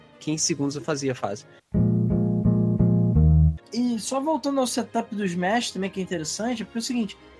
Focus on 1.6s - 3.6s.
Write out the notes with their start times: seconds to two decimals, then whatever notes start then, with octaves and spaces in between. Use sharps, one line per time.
1.74 A#2 F3 G#3
2.10 A#2 F3 G#3
2.45 A#2 F3 G#3
2.79 A#2 F3 G#3
3.15 D#2 D#3 A#3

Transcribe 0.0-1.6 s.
15 segundos eu fazia a fase.